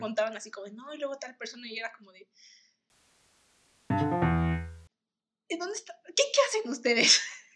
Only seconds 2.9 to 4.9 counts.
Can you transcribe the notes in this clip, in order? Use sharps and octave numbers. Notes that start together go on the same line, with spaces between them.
G2
D3
F3
E2